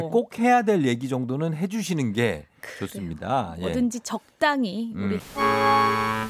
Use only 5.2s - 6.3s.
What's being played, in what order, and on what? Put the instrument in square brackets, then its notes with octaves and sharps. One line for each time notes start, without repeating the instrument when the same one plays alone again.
[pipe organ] A2 [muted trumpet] C#4 [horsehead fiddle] G#4 [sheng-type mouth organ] C#6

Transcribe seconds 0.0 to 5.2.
예, 꼭 해야 될 얘기 정도는 해주시는 게 좋습니다. 예. 뭐든지 적당히 우리 음.